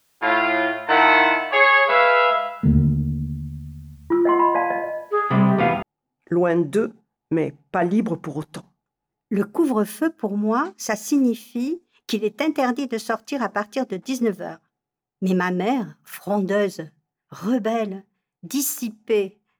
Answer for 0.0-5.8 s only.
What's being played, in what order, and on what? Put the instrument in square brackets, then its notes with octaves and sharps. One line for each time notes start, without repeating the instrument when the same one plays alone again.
[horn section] A2 F4
D#3 E4 F4 F#5 A5
G#4 C#5
G#3 B4 E5 F5
[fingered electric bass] D#2 D3 A3 A#3
[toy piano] F4 E6
D#5 F#5 C6
B5
D5 F5 A5
D#5
[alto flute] G#4
[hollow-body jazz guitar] C3 G3 G#3
[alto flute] G4
[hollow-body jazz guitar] E2 B3 F5